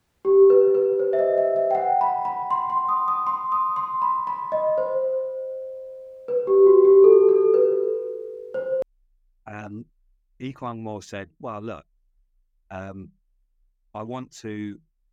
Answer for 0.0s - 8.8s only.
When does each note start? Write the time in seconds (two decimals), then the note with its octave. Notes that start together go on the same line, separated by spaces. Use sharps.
0.25 G4
0.50 B4
0.75 B4
0.99 C5
1.13 E5
1.19 D#5
1.38 E5
1.56 E5
1.71 G5
1.75 F#5
2.01 B5
2.25 B5
2.51 C6
2.70 C6
2.89 D#6
3.08 D#6
3.27 C6
3.52 D#6
3.76 C6
4.02 B5
4.27 B5
4.52 D#5
4.78 C5
6.28 B4
6.47 G4
6.67 F#4
6.85 G4
7.04 A4
7.29 A4
7.54 B4
8.54 C5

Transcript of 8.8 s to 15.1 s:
um, Lee Kwang Mo said, "Well, look, um, I want to